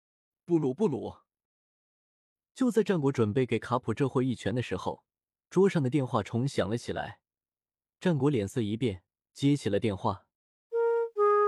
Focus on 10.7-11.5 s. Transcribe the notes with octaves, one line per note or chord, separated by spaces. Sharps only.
A#4
G#4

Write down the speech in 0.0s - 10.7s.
布鲁布鲁！就在战国准备给卡普这货一拳的时候，桌上的电话虫响了起来。战国脸色一变，接起了电话。